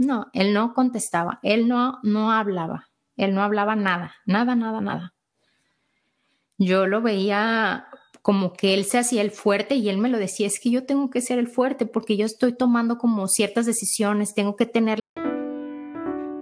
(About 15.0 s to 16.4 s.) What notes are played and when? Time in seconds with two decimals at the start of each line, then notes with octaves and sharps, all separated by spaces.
15.16 E4
15.24 B3 D4
15.95 E4
16.06 D4 F#4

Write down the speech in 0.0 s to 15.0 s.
no, él no contestaba, él no, no hablaba, él no hablaba nada, nada, nada, nada. Yo lo veía como que él se hacía el fuerte y él me lo decía, es que yo tengo que ser el fuerte porque yo estoy tomando como ciertas decisiones, tengo que tener